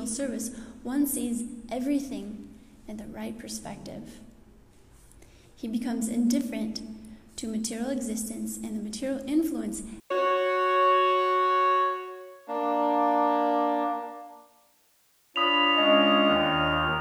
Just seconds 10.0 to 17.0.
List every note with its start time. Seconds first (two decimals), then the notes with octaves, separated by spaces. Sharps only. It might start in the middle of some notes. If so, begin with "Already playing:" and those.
10.11 F#4 C#5
12.48 A#3 D4
15.36 D4 F4 C#5 B5 D#6 F7
15.77 G#3 C#4 D#5
16.28 D#2 D#3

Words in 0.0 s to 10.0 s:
service, one sees everything in the right perspective. He becomes indifferent to material existence, and the material influence